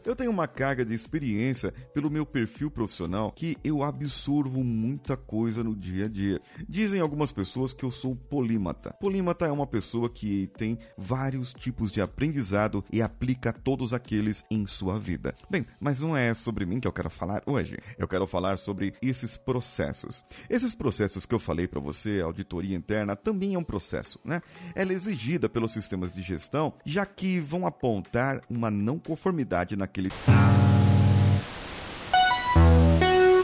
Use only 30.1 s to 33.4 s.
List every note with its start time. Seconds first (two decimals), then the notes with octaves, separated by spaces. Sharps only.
30.28 G2 A#2 C#3
32.14 F#5
32.31 B5
32.56 E2
33.01 F#4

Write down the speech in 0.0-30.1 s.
Eu tenho uma carga de experiência pelo meu perfil profissional que eu absorvo muita coisa no dia a dia. Dizem algumas pessoas que eu sou polímata. Polímata é uma pessoa que tem vários tipos de aprendizado e aplica todo todos aqueles em sua vida. Bem, mas não é sobre mim que eu quero falar hoje. Eu quero falar sobre esses processos. Esses processos que eu falei para você, auditoria interna, também é um processo, né? Ela é exigida pelos sistemas de gestão, já que vão apontar uma não conformidade naquele